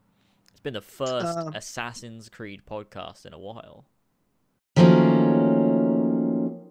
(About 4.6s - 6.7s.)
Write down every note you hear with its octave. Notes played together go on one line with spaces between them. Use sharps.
D#3 F3 F#3 A3 A#3 C#4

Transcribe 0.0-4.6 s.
It's been the first Um, Assassin's Creed podcast in a while.